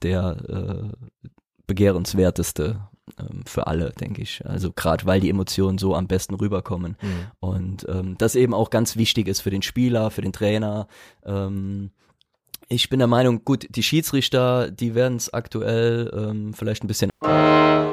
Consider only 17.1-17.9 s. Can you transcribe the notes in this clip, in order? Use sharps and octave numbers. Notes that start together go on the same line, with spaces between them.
D#2 G#2 D#3 E5 C6 D#6 E6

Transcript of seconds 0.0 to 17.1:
der äh, begehrenswerteste ähm, für alle, denke ich. Also gerade weil die Emotionen so am besten rüberkommen und ähm, das eben auch ganz wichtig ist für den Spieler, für den Trainer. Ähm, ich bin der Meinung, gut, die Schiedsrichter, die werden es aktuell ähm, vielleicht ein bisschen